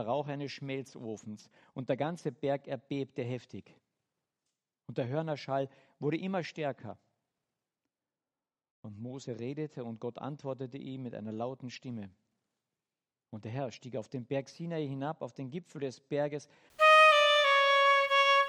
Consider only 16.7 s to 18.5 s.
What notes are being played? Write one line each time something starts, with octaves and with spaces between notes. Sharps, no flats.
D#5
D5
C#5
C#5